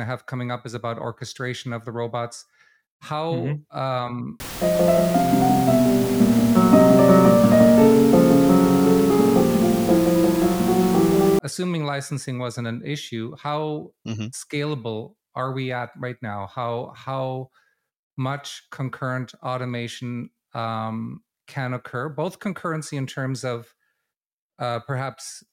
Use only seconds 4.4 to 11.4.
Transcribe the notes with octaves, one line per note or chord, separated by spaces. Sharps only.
F3 D#5
F3
E5
F3
C3 F5
C3
F#5
C3
B2 E5
G3
B2
A#2
A#2
F#3
C3 D#5
C3
D5
F#3
A#2 D5
A#2
D#5
A#2
C#3 A4
C#3
F3
C#3
F#3
C#3
F#3 A4
F#3
G#4
A#2
F3 G4
A2
F4
A2
F3 E4
F3
E4
F3
E4
F#3 F4
A#2
F#4
F#3
E3 G4
G3
G4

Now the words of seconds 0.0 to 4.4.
I have coming up is about orchestration of the robots. How, mm-hmm. um,